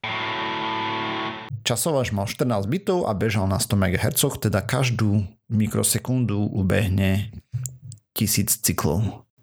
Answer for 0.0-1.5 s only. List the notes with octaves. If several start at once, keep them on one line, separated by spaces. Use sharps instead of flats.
A2 F#3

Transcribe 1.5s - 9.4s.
Časovač mal 14 bitov a bežal na 100 MHz, teda každú mikrosekundu ubehne 1000 cyklov.